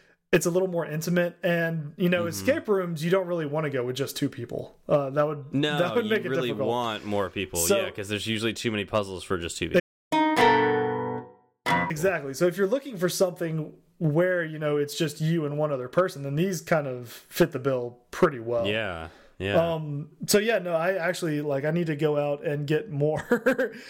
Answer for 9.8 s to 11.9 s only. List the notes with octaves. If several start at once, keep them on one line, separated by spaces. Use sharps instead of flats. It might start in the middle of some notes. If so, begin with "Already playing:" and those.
D#4
G2 B2 B3 C4 A4 A#4
F2 G#2 B2